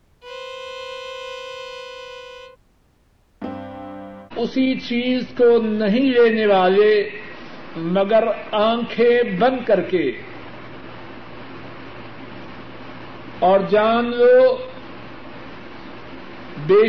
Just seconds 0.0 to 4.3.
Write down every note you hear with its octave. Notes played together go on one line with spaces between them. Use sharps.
B4 C5
G2 C4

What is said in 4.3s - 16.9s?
اسی چیز کو نہیں لینے والے، مگر آنکھیں بند کر کے۔ اور جان لو، بے